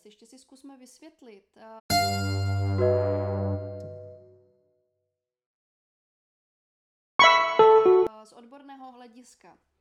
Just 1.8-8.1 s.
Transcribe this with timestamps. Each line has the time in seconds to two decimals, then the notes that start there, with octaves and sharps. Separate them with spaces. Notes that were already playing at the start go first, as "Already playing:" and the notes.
1.90 G2 F5
2.78 F#4 B4 D#5
7.19 E5 B5 C#6
7.59 A4
7.86 F#4